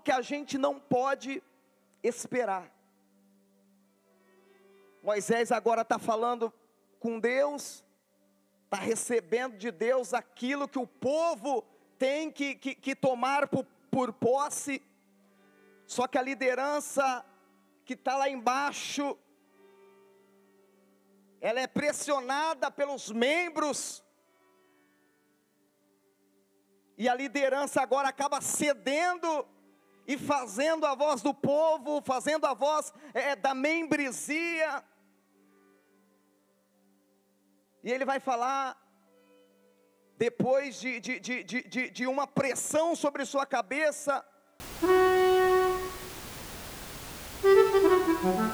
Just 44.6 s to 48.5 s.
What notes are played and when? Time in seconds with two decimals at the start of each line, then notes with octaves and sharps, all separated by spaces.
44.82 E4
44.87 F#4
47.43 G4
47.55 A4
47.72 G4
47.83 E4
47.89 F#4
48.06 E4
48.23 F#3
48.36 A3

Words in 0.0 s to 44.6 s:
que a gente não pode esperar. Moisés agora está falando com Deus, está recebendo de Deus aquilo que o povo tem que, que, que tomar por, por posse, só que a liderança que está lá embaixo, ela é pressionada pelos membros e a liderança agora acaba cedendo e fazendo a voz do povo, fazendo a voz é, da membresia. E ele vai falar, depois de, de, de, de, uma pressão sobre sua cabeça,